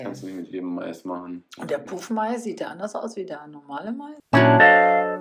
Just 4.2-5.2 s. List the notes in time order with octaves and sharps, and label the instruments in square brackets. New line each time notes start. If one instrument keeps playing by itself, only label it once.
[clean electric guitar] A#2 C#4 E4 [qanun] F#3 D4 A5
[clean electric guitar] A4 C5 D#5 [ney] F5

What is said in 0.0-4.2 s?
Kannst du nicht mit jedem Mais machen. Und der Puffmais sieht der anders aus wie der normale Mais?